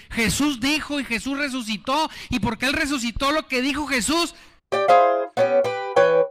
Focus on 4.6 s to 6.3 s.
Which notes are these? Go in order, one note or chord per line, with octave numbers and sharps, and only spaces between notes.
G4 D5 G5
E4 G#4 C5 F5
B3 C#4 G4
G4 B4
E3 B4 C#5 G5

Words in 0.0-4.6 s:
Jesús dijo y Jesús resucitó. Y porque Él resucitó lo que dijo Jesús